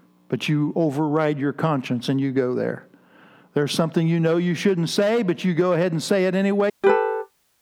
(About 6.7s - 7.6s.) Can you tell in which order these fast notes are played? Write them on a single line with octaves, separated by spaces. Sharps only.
G4 B4 A4